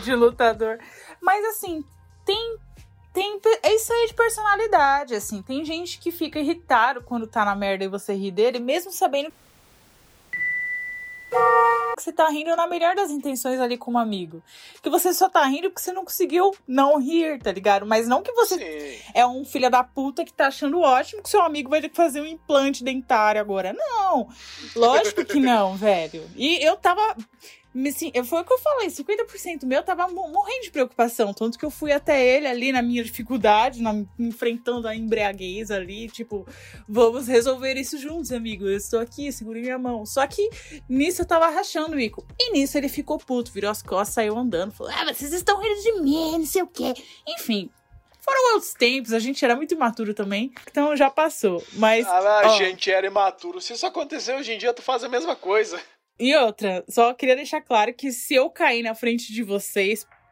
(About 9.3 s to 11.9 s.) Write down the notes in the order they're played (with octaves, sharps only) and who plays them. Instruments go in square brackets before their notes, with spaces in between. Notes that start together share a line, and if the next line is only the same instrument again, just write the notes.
[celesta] B6
[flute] A#4 [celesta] B4 F#5 D6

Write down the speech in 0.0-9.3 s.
de lutador. Mas assim, tem. Tem, é isso aí de personalidade, assim. Tem gente que fica irritado quando tá na merda e você ri dele, mesmo sabendo